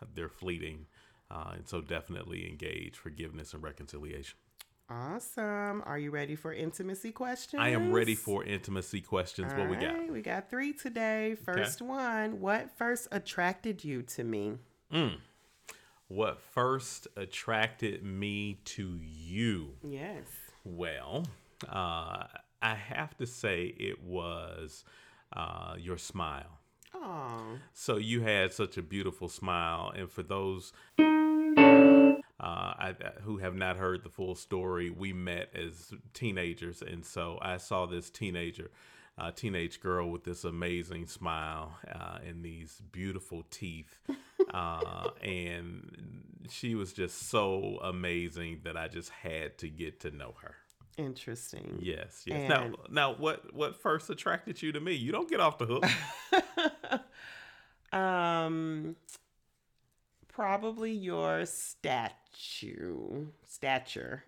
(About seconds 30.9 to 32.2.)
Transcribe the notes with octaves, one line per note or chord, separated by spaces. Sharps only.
D#4
C#4 D4 A4 C#5